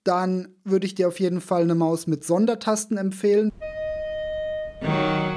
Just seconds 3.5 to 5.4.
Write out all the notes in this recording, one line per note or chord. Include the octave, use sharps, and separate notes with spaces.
D#5
D#3 F#3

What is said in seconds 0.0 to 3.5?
dann würde ich dir auf jeden Fall eine Maus mit Sondertasten empfehlen.